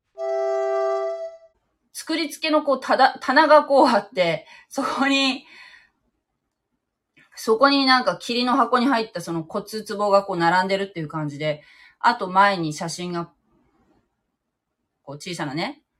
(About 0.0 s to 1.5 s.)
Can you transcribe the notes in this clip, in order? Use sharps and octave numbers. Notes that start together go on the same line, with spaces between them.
G4 E5